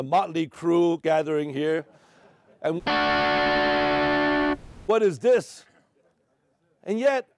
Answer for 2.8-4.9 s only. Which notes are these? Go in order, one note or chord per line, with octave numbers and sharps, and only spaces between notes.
D4 F#4